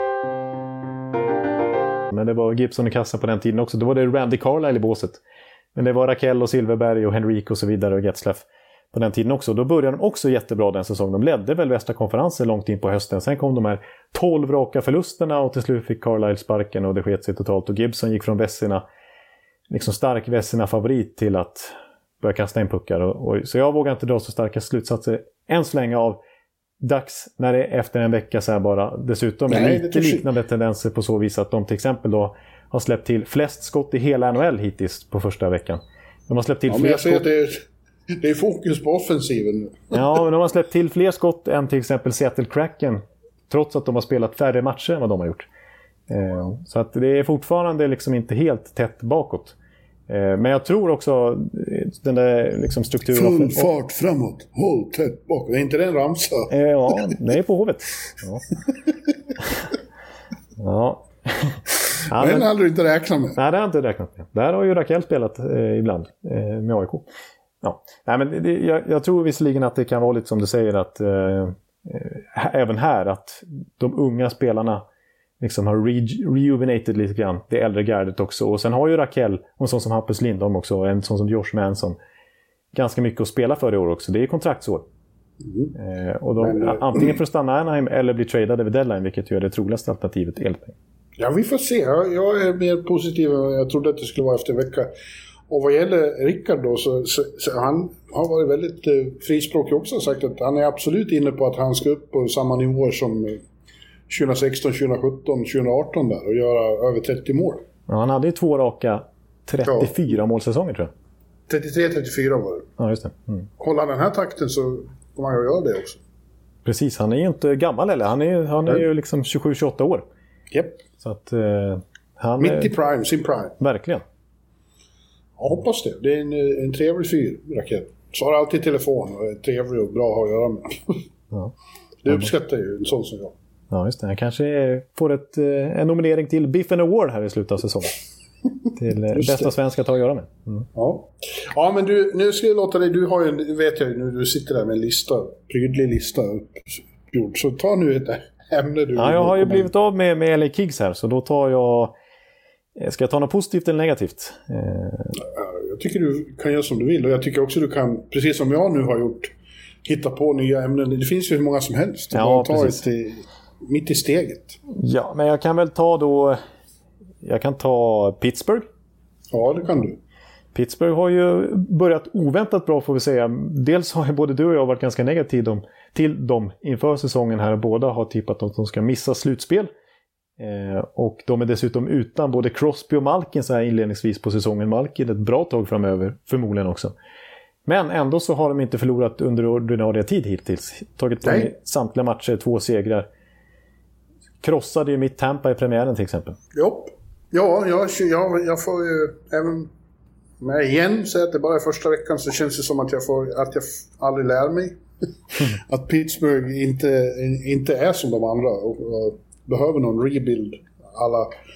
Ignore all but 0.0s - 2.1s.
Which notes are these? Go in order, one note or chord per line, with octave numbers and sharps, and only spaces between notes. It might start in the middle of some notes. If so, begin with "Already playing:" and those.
Already playing: G4 C5
C3
C3
C3
A#2 F4 A#4
D4 G4
A#2 D4 G4
F4 A#4
D3 G4 C5